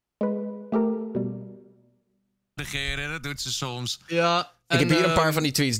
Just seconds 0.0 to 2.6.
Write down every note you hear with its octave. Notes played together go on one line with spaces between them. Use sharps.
G#3 B4
A3 G4 A4 A#4
B2 G3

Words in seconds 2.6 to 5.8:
negeren. Dat doet ze soms. Ja, Ik heb hier een paar ehm, van die tweets.